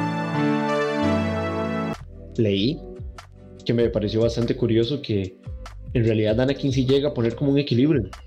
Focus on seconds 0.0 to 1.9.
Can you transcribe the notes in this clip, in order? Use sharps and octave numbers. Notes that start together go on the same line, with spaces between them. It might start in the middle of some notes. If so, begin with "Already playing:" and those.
Already playing: A2 E3 D4 A5
D3 A3 D4
D5
F#2 E3 A3 E5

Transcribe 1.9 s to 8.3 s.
leí que me pareció bastante curioso que en realidad Anakin sí llega a poner como un equilibrio